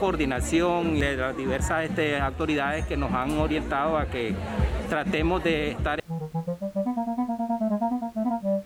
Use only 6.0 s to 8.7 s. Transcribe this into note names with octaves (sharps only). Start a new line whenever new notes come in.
E3
D#3
E3
F3
G3
G3
B3
A#3
A#3
B3
A#3
A#3
A#3
A3
G#3
A#3
B3
A#3
A3
B3
A#3
G3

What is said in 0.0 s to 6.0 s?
coordinación de las diversas este, autoridades que nos han orientado a que tratemos de estar